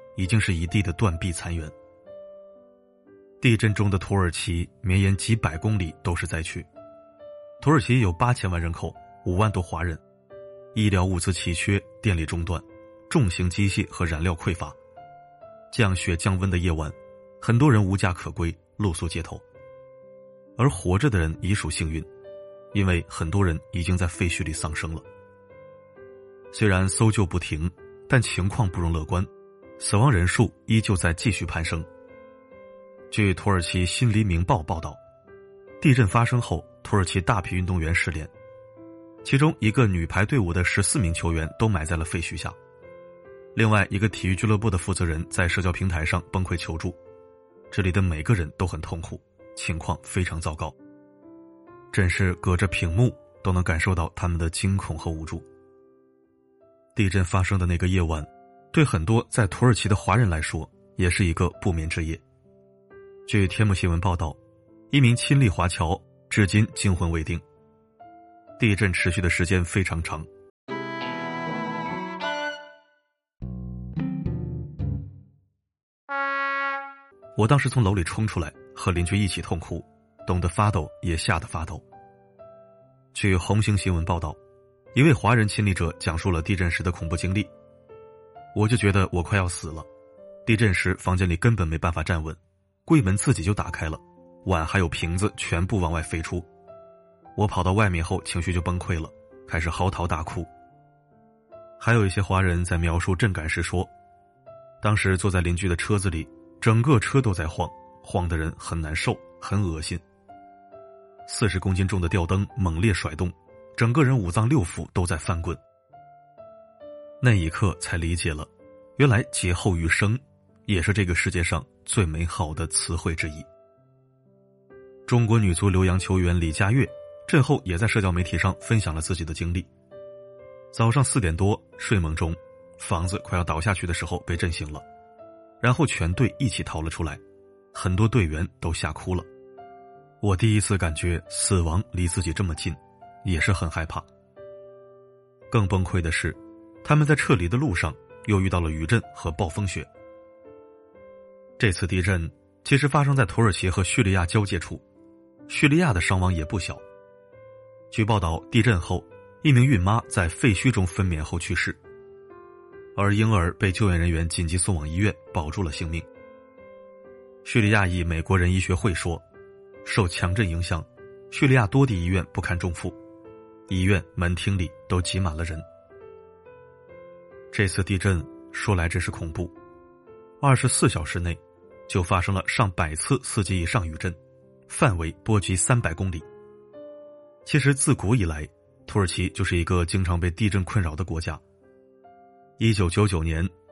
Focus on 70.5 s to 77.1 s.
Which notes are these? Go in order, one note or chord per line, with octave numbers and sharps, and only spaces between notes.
C3 G#3 E4
E2 B2
D#3 A3 B4
F#3 C#7
D4 D5 E5 B5 F#6
B1
D#3 F#3 G3 C4
D#2 B2 D3 F3
D2 G2 C#3
C#4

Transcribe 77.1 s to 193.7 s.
我当时从楼里冲出来，和邻居一起痛哭，冻得发抖，也吓得发抖。据红星新闻报道，一位华人亲历者讲述了地震时的恐怖经历。我就觉得我快要死了，地震时房间里根本没办法站稳，柜门自己就打开了，碗还有瓶子全部往外飞出。我跑到外面后，情绪就崩溃了。开始嚎啕大哭。还有一些华人在描述震感时说，当时坐在邻居的车子里，整个车都在晃，晃的人很难受，很恶心。四十公斤重的吊灯猛烈甩动，整个人五脏六腑都在翻滚。那一刻才理解了，原来劫后余生，也是这个世界上最美好的词汇之一。中国女足留洋球员李佳悦。震后也在社交媒体上分享了自己的经历。早上四点多睡梦中，房子快要倒下去的时候被震醒了，然后全队一起逃了出来，很多队员都吓哭了。我第一次感觉死亡离自己这么近，也是很害怕。更崩溃的是，他们在撤离的路上又遇到了余震和暴风雪。这次地震其实发生在土耳其和叙利亚交界处，叙利亚的伤亡也不小。据报道，地震后，一名孕妈在废墟中分娩后去世，而婴儿被救援人员紧急送往医院，保住了性命。叙利亚裔美国人医学会说，受强震影响，叙利亚多地医院不堪重负，医院门厅里都挤满了人。这次地震说来真是恐怖，二十四小时内，就发生了上百次四级以上余震，范围波及三百公里。其实自古以来，土耳其就是一个经常被地震困扰的国家。一九九九年，